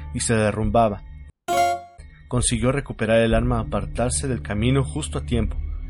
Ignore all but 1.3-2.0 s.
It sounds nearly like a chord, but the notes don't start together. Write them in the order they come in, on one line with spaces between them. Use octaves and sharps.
F4 C#5 F5